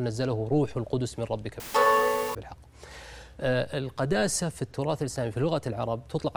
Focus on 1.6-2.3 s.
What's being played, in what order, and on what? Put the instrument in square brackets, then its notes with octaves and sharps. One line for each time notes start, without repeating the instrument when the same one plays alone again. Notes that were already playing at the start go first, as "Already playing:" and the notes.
[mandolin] B3 A4 C#5